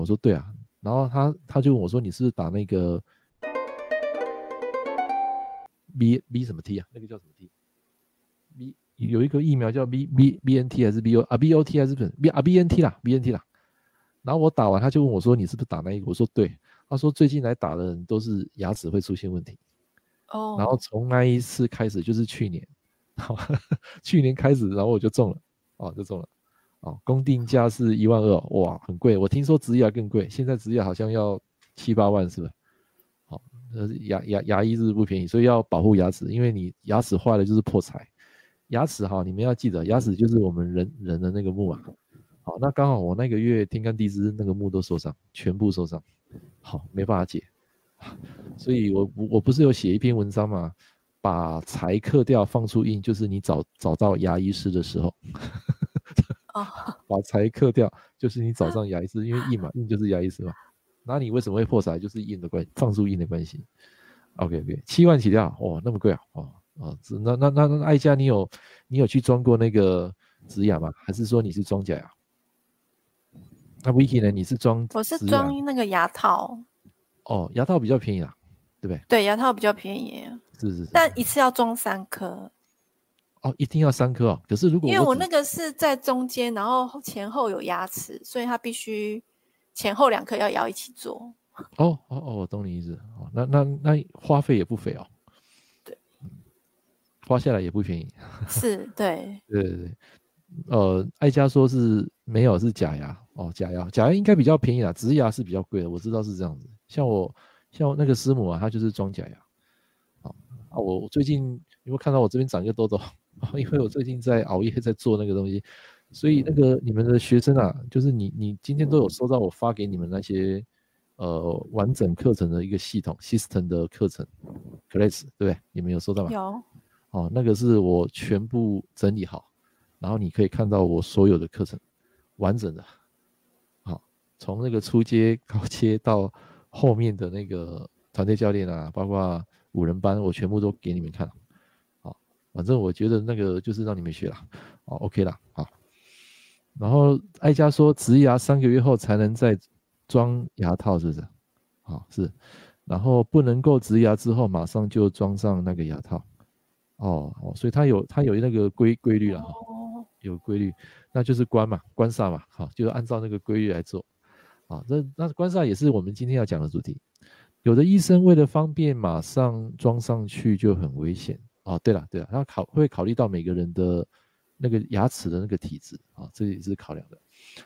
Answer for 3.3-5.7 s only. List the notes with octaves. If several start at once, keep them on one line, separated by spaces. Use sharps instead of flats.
D4 F#4 B4 D#5
C5
C#5
D5
D#5
D5
D#4 G4 A#4 B4 D5
C5
C5
B4
C5
C#4 F4 A4 C#5
F#5
G5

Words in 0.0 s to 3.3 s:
我说对啊。然后他他就问我说：“你是不是打那个